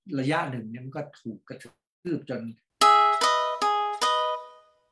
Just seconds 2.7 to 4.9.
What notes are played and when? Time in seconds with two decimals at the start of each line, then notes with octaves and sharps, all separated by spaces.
2.81 G#4 E5
3.21 B4 D#5
3.62 G#4
4.01 B4 D#5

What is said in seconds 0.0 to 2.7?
ระยะหนึ่งเนี่ยมันก็ถูกกระทืบจน